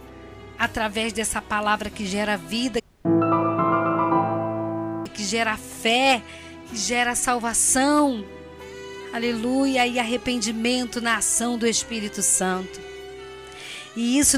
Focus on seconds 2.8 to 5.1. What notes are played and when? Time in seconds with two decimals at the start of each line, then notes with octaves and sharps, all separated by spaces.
3.05 A2 E3
3.22 E6
3.32 B5 D6
3.58 A2 E3 C6 E6
3.72 D6 F6
3.85 C6 E6
3.99 B5 D6
4.11 A2 E3 G5 B5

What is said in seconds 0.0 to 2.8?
através dessa palavra que gera vida,